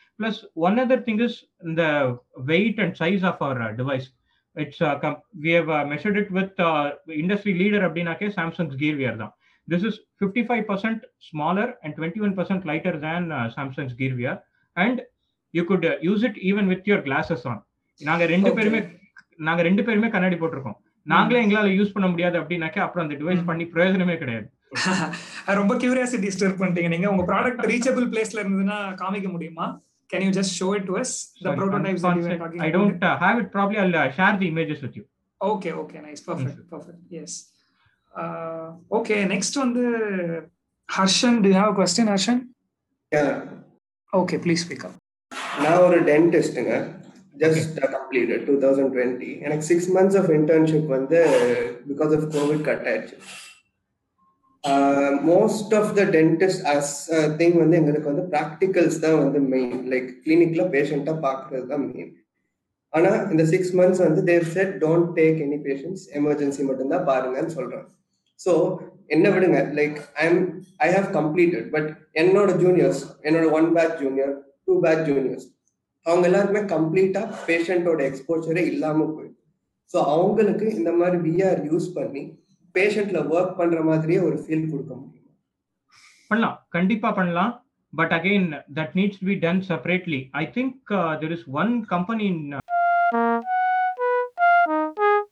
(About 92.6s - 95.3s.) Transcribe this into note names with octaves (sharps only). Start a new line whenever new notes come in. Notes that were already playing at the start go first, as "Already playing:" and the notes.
F5
A#3
F#5
B4
F5
D#4
G#4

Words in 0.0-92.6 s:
Plus one other thing is இந்த weight and size of our device it's we have measured it with industry leader அப்படின்னாக்கே Samsung's gear wear தான். This is fifty five percent smaller and twenty one percent lighter than Samsung's gear wear and you could use it even with your glasses on நாங்க ரெண்டு பேருமே நாங்க ரெண்டு பேருமே கண்ணாடி போட்டிருக்கோம் நாங்களே எங்களால யூஸ் பண்ண முடியாது அப்படின்னாக்கா அப்புறம் அந்த டிவைஸ் பண்ணி பிரயோஜனமே கிடையாது ரொம்ப கியூரியாசிட்டி ஸ்டர் பண்ணிட்டீங்க நீங்க உங்க ப்ராடக்ட் ரீச்சபிள் பிளேஸ்ல இருந்ததுன்னா காமிக்க முடியுமா Can you just show it to us? The Sorry, prototypes that you were talking I don't uh, have it. Probably I'll uh, share the images with you. Okay, okay, nice. Perfect, perfect. Yes. Uh, okay, next on the Harshan, do you have a question, Harshan? Yeah. Okay, please speak up. நான் ஒரு டென்டிஸ்ட்டுங்க just complete two thousand twenty எனக்கு six months of internship வந்து because of Covid cut ஆயிடுச்சு. Most of the dentist as thing வந்து எங்களுக்கு வந்து practicals தான் வந்து மெயின் லைக் கிளினிக்ல பேஷண்ட்டாக பார்க்கறது தான் மெயின் ஆனால் இந்த சிக்ஸ் மந்த்ஸ் வந்து they've said don't take any patients emergency மட்டும்தான் பாருங்கன்னு சொல்கிறேன் ஸோ என்ன விடுங்க? Like I am I have completed but என்னோட ஜூனியர்ஸ் என்னோட one batch junior two batch juniors அவங்க எல்லாருமே கம்ப்ளீட்டா பேஷண்டோட எக்ஸ்போஷரே இல்லாம போயிடும் ஸோ அவங்களுக்கு இந்த மாதிரி விஆர் யூஸ் பண்ணி பேஷண்ட்ல ஒர்க் பண்ற மாதிரியே ஒரு ஃபீல் கொடுக்க முடியும்? பண்ணலாம். கண்டிப்பா பண்ணலாம். But again that needs to be done separately I think there is one company in